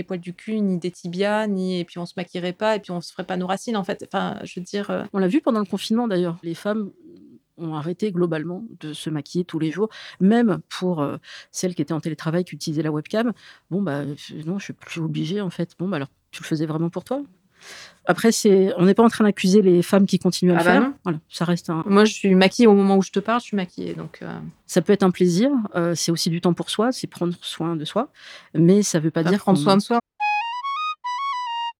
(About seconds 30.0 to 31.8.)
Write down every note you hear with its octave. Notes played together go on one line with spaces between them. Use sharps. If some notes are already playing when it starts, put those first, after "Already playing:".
G#5
A#5
B5
C#6
D#6
B5
C#6
B5
A#5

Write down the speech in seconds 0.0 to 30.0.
poils du cul, ni des tibias, ni et puis on se maquillerait pas, et puis on se ferait pas nos racines. En fait, enfin, je veux dire. Euh, on l'a vu pendant le confinement d'ailleurs. Les femmes ont arrêté globalement de se maquiller tous les jours, même pour euh, celles qui étaient en télétravail, qui utilisaient la webcam. Bon bah non, je suis plus obligée en fait. Bon bah alors tu le faisais vraiment pour toi? Après, c'est, on n'est pas en train d'accuser les femmes qui continuent à le ah bah faire. Voilà, ça reste un... Moi, je suis maquillée au moment où je te parle, je suis maquillée. Donc, euh. ça peut être un plaisir. Euh, c'est aussi du temps pour soi, c'est prendre soin de soi. Mais ça ne veut pas dire prendre soin de soi